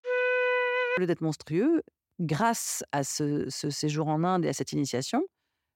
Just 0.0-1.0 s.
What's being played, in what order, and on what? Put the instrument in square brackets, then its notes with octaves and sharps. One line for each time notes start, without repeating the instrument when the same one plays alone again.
[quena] B4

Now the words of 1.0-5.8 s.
lieu d'être monstrueux, grâce à ce, séjour en Inde et à cette initiation,